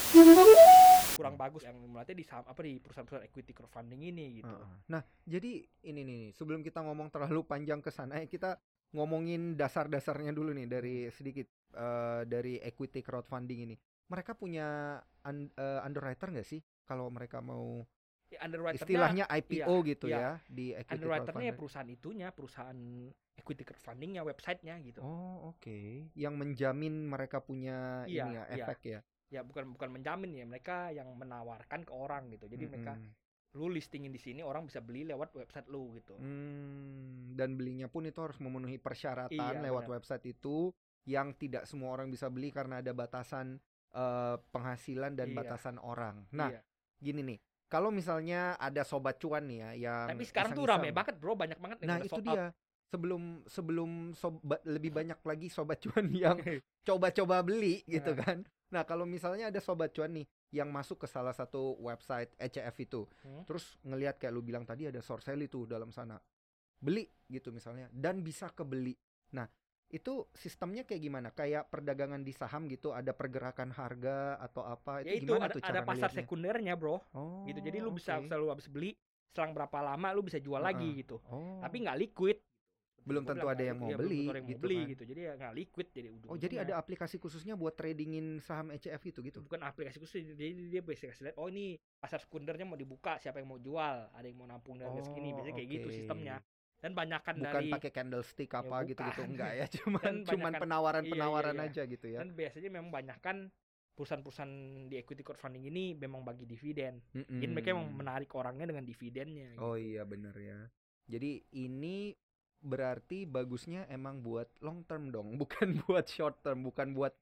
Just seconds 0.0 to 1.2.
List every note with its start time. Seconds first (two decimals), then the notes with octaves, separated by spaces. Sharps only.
0.14 E4
0.24 E4
0.34 F#4
0.45 A4
0.55 E5
0.65 F#5